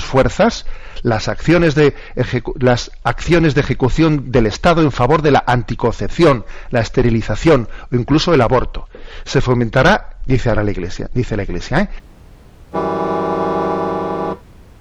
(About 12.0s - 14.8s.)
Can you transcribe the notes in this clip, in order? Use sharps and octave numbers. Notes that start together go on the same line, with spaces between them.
F#2 E3 G3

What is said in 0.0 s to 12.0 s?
fuerzas las acciones, de las acciones de ejecución del Estado en favor de la anticoncepción, la esterilización o incluso el aborto. Se fomentará dice ahora la Iglesia, dice la Iglesia, ¿eh?